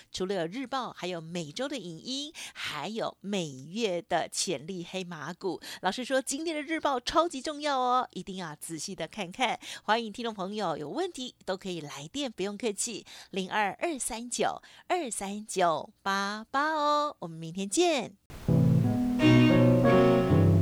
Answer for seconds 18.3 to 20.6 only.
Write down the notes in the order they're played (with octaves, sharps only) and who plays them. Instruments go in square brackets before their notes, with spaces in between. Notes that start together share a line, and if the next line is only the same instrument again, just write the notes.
[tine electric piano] A2 C3 E3
G#3 B3
[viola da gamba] B2 D#4
[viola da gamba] B2 [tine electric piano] F3 C#5
[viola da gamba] C3 F#3 [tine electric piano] A#3 C#5
[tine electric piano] G2 C#3 E3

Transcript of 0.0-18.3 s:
除了有日报，还有每周的影音，还有每月的潜力黑马股。老师说今天的日报超级重要哦，一定要仔细的看看。看，欢迎听众朋友有问题都可以来电，不用客气，零二二三九二三九八八哦。我们明天见。